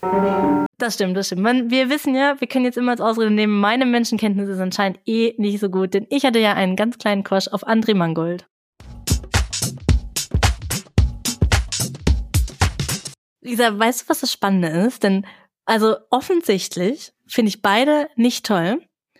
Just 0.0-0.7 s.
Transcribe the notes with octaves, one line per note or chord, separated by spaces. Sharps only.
F#3
G3
G3
F#3
D3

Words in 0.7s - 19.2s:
Das stimmt, das stimmt. Man, wir wissen ja, wir können jetzt immer als Ausrede nehmen, meine Menschenkenntnisse sind anscheinend eh nicht so gut, denn ich hatte ja einen ganz kleinen Crush auf André Mangold. Lisa, weißt du, was das Spannende ist? Denn, also offensichtlich finde ich beide nicht toll.